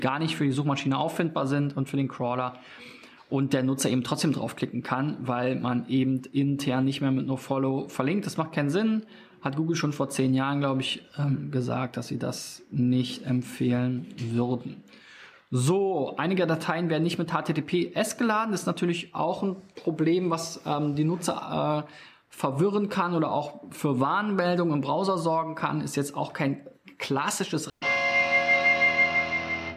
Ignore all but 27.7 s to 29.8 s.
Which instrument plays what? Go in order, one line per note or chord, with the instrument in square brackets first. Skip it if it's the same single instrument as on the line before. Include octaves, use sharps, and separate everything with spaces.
[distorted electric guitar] E2 F4 [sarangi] C#5 [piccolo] C7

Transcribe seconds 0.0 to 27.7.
gar nicht für die Suchmaschine auffindbar sind und für den Crawler und der Nutzer eben trotzdem draufklicken kann, weil man eben intern nicht mehr mit NoFollow verlinkt. Das macht keinen Sinn. Hat Google schon vor zehn Jahren, glaube ich, ähm, gesagt, dass sie das nicht empfehlen würden. So, einige Dateien werden nicht mit HTTPS geladen. Das ist natürlich auch ein Problem, was ähm, die Nutzer äh, verwirren kann oder auch für Warnmeldungen im Browser sorgen kann, ist jetzt auch kein klassisches